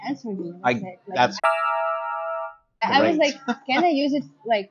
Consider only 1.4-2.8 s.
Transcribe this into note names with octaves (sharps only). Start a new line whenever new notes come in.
E5 G#5 A#5 D6 E6 F6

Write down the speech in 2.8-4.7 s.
I, I was like, can I use it like